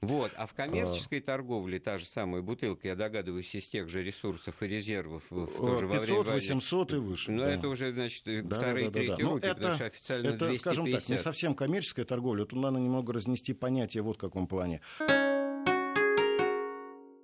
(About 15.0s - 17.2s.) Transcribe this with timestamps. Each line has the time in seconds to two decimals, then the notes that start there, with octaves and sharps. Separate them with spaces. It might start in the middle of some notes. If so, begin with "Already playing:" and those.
Already playing: D#4
15.08 C#4
15.66 F#4
15.96 G#4
16.17 A#4
16.39 F#4